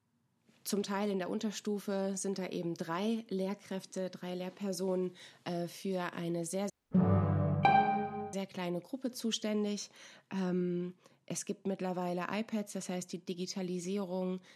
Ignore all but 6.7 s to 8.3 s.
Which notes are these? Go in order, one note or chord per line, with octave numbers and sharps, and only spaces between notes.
G2 D3 E3 F#3
G#3 G5